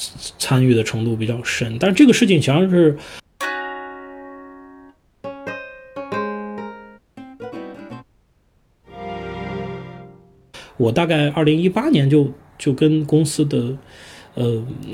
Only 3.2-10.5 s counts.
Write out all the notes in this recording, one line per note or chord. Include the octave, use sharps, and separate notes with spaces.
C#4 D#4 F#4 F#6
C#4
C5 D#5
C#4
G#3 C5
A#4
C4
A#4 B4 F#5
G3 B3 C4 D#4 E4 F#4
G3 G#3 D4 E4
B2 C4 C5
C2 G2 F3 G3 A#4 F5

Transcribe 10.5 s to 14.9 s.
我大概二零一八年就就跟公司的。呃，